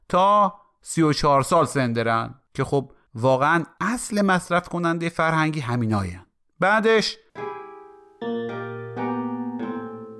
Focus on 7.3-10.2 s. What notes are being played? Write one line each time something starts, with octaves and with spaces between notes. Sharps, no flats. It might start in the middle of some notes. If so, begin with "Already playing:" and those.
E4 G4 G#4
A#2 A#3 A6
G4 A#4 D#5
B3 F#4 G4 D#5 G#5 A#5
A2 C4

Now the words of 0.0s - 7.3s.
تا 34 سال سن دارن که خب واقعا اصل مصرف کننده فرهنگی همیناین بعدش